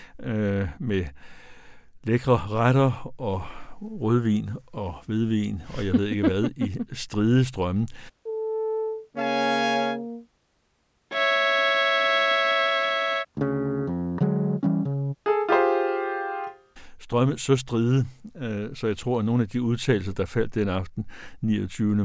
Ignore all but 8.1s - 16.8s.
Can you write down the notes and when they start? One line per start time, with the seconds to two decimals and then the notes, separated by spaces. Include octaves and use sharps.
8.27 A4
9.17 C#3 A#3 C#4 F5 G#5
11.13 C#5 E5
13.37 D2 C#3
13.87 F2
14.20 D3 F#3 G#3
14.63 E3 G3 C#4
14.85 C#3
15.26 G#4 A4
15.49 F4 G4 G#4 C5